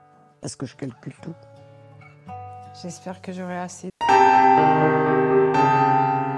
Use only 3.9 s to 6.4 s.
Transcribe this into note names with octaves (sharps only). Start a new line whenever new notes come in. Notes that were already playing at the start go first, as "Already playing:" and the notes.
A#5
C3 G5 A5
C3
D#3
D#3
C3
C3
C#3 G5 A5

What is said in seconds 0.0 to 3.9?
parce que je calcule tout. J'espère que j'aurai assez